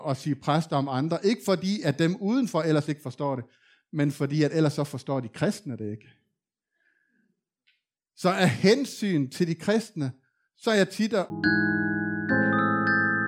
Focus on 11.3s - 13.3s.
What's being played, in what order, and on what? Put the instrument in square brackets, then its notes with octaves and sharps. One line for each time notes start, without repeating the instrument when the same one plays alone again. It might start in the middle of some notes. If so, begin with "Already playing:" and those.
Already playing: [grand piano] G#2 E3 G#3
[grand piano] G#2 E3 G#3 [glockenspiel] F#6 G#6
[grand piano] A2 E3 G#3 C4 [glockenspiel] G6 A6
[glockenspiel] D#6
E6
G6 A6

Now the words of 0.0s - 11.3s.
at sige præst om andre. Ikke fordi, at dem udenfor ellers ikke forstår det, men fordi, at ellers så forstår de kristne det ikke. Så af hensyn til de kristne, så er jeg tit og